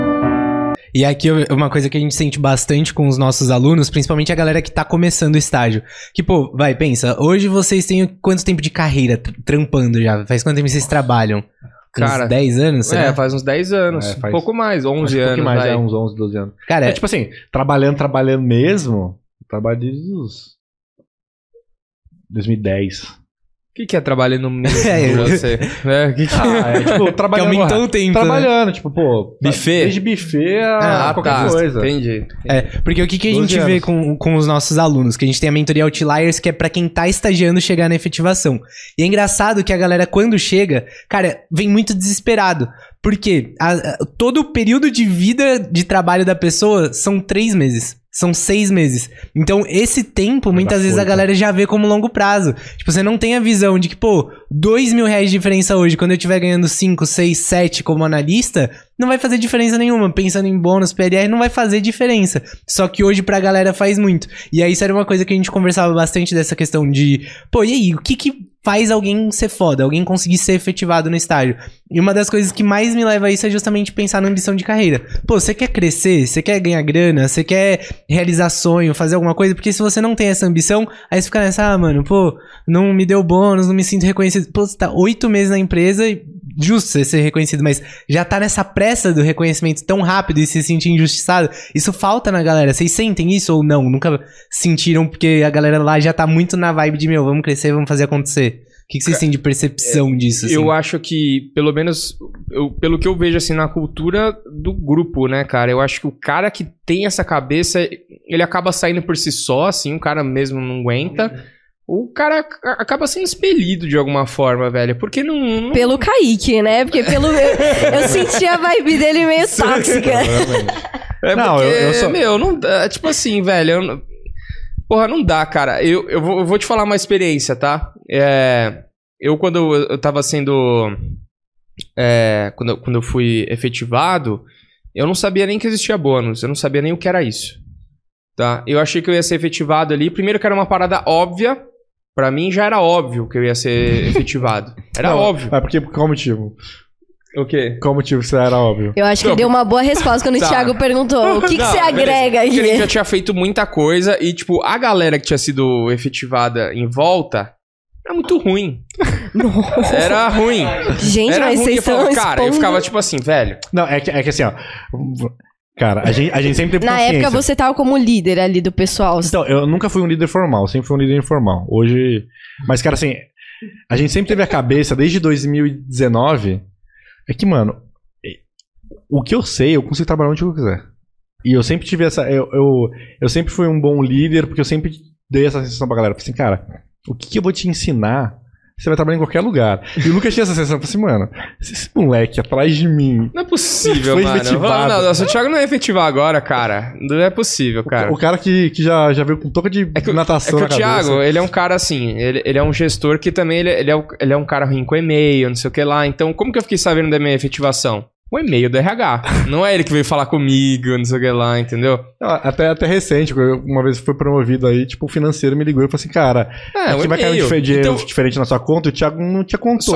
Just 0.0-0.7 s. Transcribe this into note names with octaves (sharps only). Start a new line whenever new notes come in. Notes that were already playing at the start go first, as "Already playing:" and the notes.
Already playing: B2 B3 D4 D5
B2